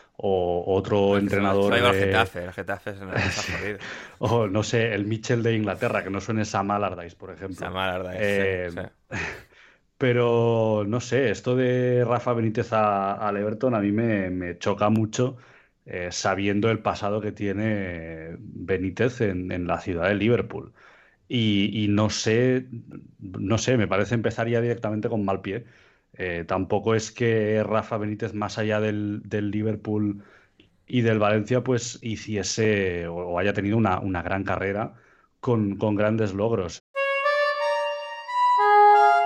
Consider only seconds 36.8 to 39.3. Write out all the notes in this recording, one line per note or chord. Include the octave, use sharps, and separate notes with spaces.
C#5
D5
A#5
A#5
B5
G#4
F5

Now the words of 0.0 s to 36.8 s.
o otro entrenador. de... el Getafe, el Getafe es o no sé, el Mitchell de Inglaterra, que no suene Sam Allardyce, por ejemplo. Sam Allardyce. Eh, pero no sé, esto de Rafa Benítez al Everton a mí me, choca mucho. Eh, sabiendo el pasado que tiene Benítez en la ciudad de Liverpool. Y, no sé, no sé, me parece empezar ya directamente con mal pie. Eh, tampoco es que Rafa Benítez, más allá del, Liverpool y del Valencia, pues hiciese o, haya tenido una, gran carrera con, grandes logros.